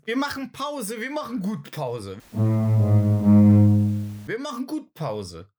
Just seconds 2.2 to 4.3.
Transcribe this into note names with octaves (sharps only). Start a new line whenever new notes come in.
A2
G#2
G#2